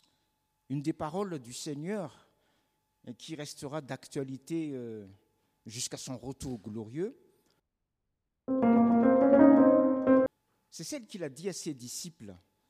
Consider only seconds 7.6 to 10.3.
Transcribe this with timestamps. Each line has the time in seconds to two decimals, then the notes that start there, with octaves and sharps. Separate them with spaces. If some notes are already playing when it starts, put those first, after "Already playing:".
8.48 C4
8.62 A#3
8.76 A#3
8.90 A#3
9.03 C4
9.21 C#4
9.33 C#4
9.39 D#4
9.57 C4
10.07 C4